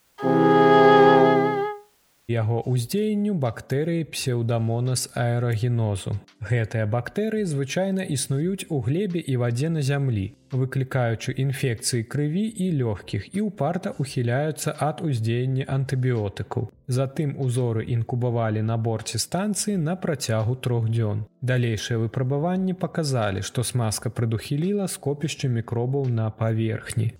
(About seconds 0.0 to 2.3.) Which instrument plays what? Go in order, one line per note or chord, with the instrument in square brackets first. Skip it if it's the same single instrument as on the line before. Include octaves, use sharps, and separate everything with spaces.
[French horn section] C3 E3 [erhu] G#4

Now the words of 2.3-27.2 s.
яго ўздзеянню бактэрыі псеўдамонас аэрагенозу. Гэтыя бактэрыі звычайна існуюць у глебе і вадзе на зямлі выклікаючы інфекцыі крыві і лёгкіх і ўпарта ухіляюцца ад уздзеяння антыбіотыкаў. Затым узоры інкубавалі на борце станцыі на працягу трох дзён. Далейшыя выпрабаванні паказалі, што смазка прадухіліла скопішча мікробаў на паверхні.